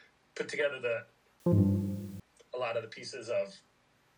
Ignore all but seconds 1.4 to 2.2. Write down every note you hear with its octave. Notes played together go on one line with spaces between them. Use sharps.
F3
G#2
G2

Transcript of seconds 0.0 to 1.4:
put together the